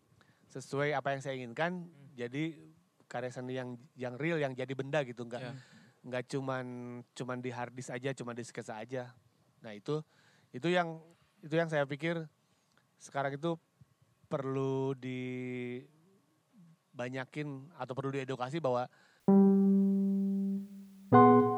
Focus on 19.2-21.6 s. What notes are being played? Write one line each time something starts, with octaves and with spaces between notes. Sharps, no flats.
G3
A#2 B3 G#4 F#5 C6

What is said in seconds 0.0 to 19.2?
sesuai apa yang saya inginkan. Jadi karya seni yang yang real yang jadi benda gitu. Nggak Iya. nggak cuman cuman di hard disk aja cuman di sketsa aja. Nah itu itu yang itu yang saya pikir sekarang itu perlu dibanyakin atau perlu diedukasi bahwa